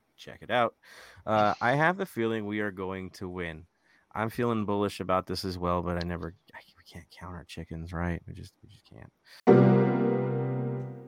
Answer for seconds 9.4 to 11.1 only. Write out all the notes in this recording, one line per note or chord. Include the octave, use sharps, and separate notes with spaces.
C3 F3 G3 A#3 B3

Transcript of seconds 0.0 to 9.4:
check it out. Uh, I have the feeling we are going to win. I'm feeling bullish about this as well, but I never I, we can't count our chickens, right? We just we just can't.